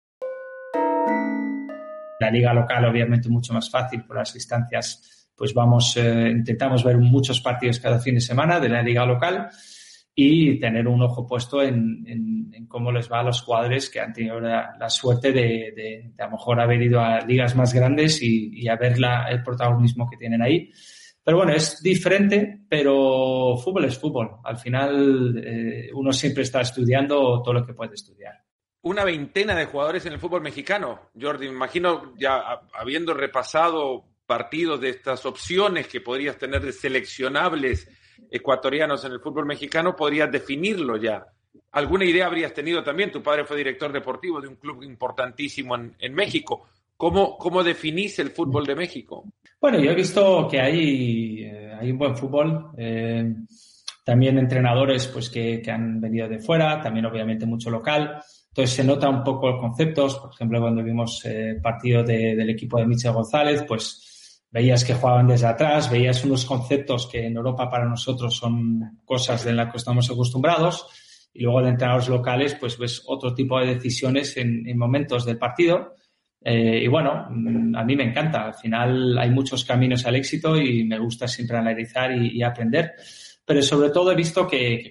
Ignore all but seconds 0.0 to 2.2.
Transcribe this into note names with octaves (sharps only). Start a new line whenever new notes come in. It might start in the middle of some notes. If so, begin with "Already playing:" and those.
C5
D4 E4 A#4 B4 E5 A#5
A3 C#4 D#4 B6
D#5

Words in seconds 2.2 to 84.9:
la liga local, obviamente, mucho más fácil por las distancias. Pues vamos, eh, intentamos ver muchos partidos cada fin de semana de la liga local y tener un ojo puesto en, en, cómo les va a los jugadores que han tenido la, suerte de, de, de, a lo mejor haber ido a ligas más grandes y, y a ver la, el protagonismo que tienen ahí. Pero bueno, es diferente, pero fútbol es fútbol. Al final, eh, uno siempre está estudiando todo lo que puede estudiar una veintena de jugadores en el fútbol mexicano. Jordi, me imagino ya habiendo repasado partidos de estas opciones que podrías tener de seleccionables ecuatorianos en el fútbol mexicano, podrías definirlo ya. ¿Alguna idea habrías tenido también? Tu padre fue director deportivo de un club importantísimo en, en México. ¿Cómo, ¿Cómo definís el fútbol de México? Bueno, yo he visto que hay, eh, hay un buen fútbol. Eh, también entrenadores pues que, que han venido de fuera, también obviamente mucho local. Entonces se nota un poco los conceptos, por ejemplo, cuando vimos eh, partido de, del equipo de Michel González, pues veías que jugaban desde atrás, veías unos conceptos que en Europa para nosotros son cosas de las que estamos acostumbrados, y luego de entrenadores locales, pues ves otro tipo de decisiones en, en momentos del partido. Eh, y bueno, mm, a mí me encanta. Al final hay muchos caminos al éxito y me gusta siempre analizar y aprender. Pero sobre todo he visto que,